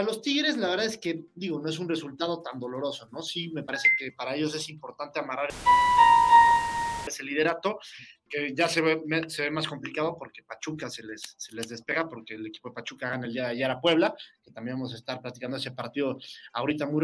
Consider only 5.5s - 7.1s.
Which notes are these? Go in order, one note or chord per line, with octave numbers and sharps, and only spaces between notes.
B5
A#5
A#5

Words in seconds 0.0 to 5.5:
los Tigres, la verdad es que, digo, no es un resultado tan doloroso, ¿no? Sí, me parece que para ellos es importante amarrar